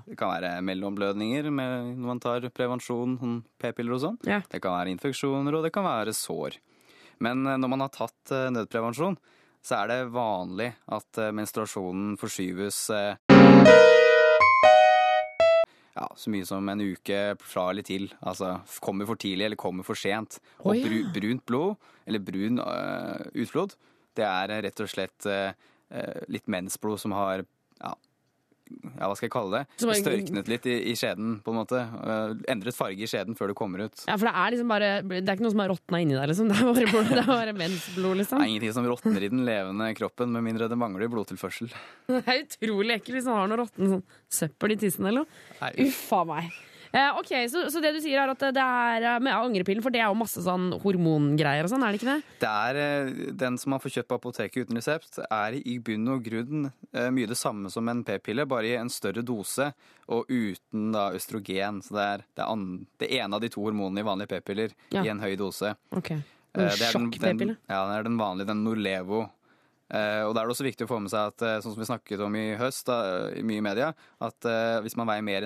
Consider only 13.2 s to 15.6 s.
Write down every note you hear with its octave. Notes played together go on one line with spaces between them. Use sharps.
C#3 G3 A#3 C4 C#4
A#4 B4 D#5
C6 C#7
D#5 F#5
E5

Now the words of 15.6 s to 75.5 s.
ja, så mye som en uke fra eller til. Altså kommer for tidlig eller kommer for sent. Og oh, ja. bru, brunt blod, eller brun uh, utflod, det er rett og slett eh, litt mensblod som har ja, ja, hva skal jeg kalle det? Er- Størknet litt i, i skjeden, på en måte. Eh, endret farge i skjeden før du kommer ut. ja, for det er liksom bare Det er ikke noe som har råtna inni der, liksom. Det er bare, blod, det er bare mensblod, liksom. Det er ingenting som råtner i den levende kroppen, med mindre det mangler blodtilførsel. Det er utrolig ekkelt hvis man har noe råtten sånn søppel i tissen eller noe. Uff a meg. Eh, ok, så, så det du sier er at det er eh, med angrepillen, for det er jo masse sånn hormongreier og sånn, er det ikke det? Det er eh, Den som man får kjøpt på apoteket uten resept, er i bunn og grunn mye det samme som en p-pille, bare i en større dose og uten da østrogen. Så det er det, an, det ene av de to hormonene i vanlige p-piller Ja. i en høy dose. Ok. En det den- Sjokk-p-pille. Ja, det er den vanlige, den Norlevo. Eh, og da er det også viktig å få med seg at eh, sånn som vi snakket om i høst, da, mye i media, at eh, hvis man veier mer